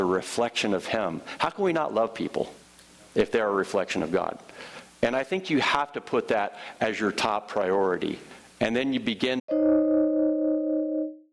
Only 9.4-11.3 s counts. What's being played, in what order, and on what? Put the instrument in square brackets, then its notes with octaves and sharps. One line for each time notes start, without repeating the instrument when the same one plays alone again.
[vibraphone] D#4 C5 C#5 D#5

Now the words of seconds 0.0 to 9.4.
reflection of Him. How can we not love people if they're a reflection of God? And I think you have to put that as your top priority. And then you begin